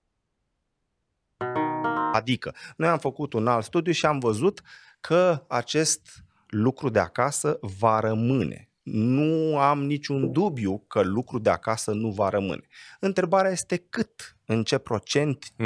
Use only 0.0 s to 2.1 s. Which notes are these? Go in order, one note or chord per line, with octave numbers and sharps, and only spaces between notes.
B2
D#3
A#3
C4